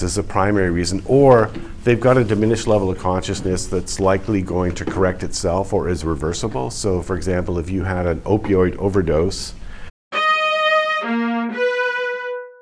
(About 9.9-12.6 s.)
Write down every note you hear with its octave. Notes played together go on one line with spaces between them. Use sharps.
D#5
A#3
B4